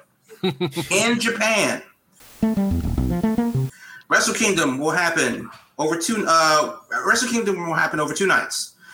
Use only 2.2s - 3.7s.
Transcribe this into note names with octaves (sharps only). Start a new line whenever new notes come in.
A3
G3
E2
D#1
B1
F3
A3
A#3
C3